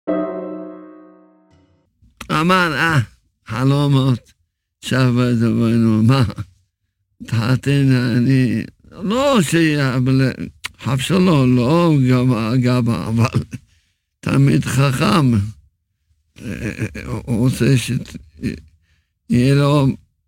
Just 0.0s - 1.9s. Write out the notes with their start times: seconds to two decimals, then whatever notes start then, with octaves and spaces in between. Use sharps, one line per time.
0.07 F#3 D#4 C5 E5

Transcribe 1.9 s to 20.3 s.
אמר, אה, חלומות, שבת אבינו, מה, תחתן, אני, לא שיהיה, אבל חף שלו, לא גבה, גבה, אבל תלמיד חכם. אה, הוא רוצה שיהיה לו